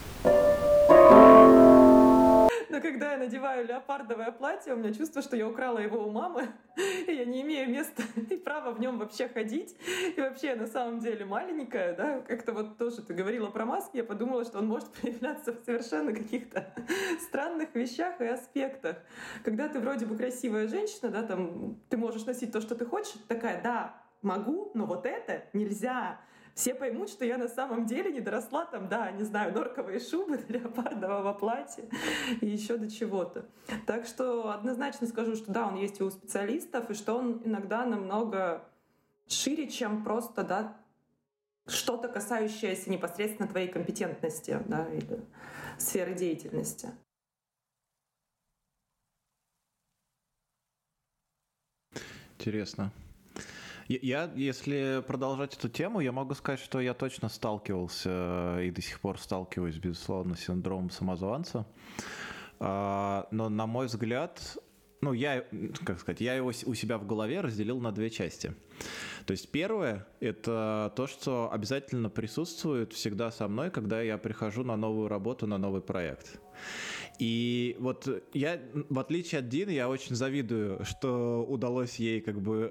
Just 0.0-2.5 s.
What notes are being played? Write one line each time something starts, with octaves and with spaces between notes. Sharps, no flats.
D5 F5
E4 F4 C#5 D#5
C3 A3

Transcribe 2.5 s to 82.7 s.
Но когда я надеваю леопардовое платье, у меня чувство, что я украла его у мамы, и я не имею места и права в нем вообще ходить. И вообще, я на самом деле маленькая, да, как-то вот тоже ты говорила про маски, я подумала, что он может проявляться в совершенно каких-то странных вещах и аспектах когда ты вроде бы красивая женщина, да, там, ты можешь носить то, что ты хочешь, такая, да, могу, но вот это нельзя. Все поймут, что я на самом деле не доросла там, да, не знаю, норковые шубы, до леопардового платья и еще до чего-то. Так что однозначно скажу, что да, он есть и у специалистов, и что он иногда намного шире, чем просто, да, что-то касающееся непосредственно твоей компетентности, да, или сферы деятельности. Интересно. Я, если продолжать эту тему, я могу сказать, что я точно сталкивался и до сих пор сталкиваюсь, безусловно, с синдромом самозванца. А, но, на мой взгляд, ну, я, как сказать, я его у себя в голове разделил на две части. То есть первое— это то, что обязательно присутствует всегда со мной, когда я прихожу на новую работу, на новый проект. И вот я, в отличие от Дины, я очень завидую, что удалось ей как бы